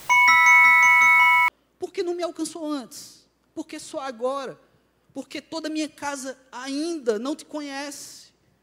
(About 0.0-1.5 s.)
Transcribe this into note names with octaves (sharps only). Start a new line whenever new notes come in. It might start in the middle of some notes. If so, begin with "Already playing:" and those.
B5 C#7
E6 B6
B5 C#7
E6 B6
B5 C#7
E6 C#7
B5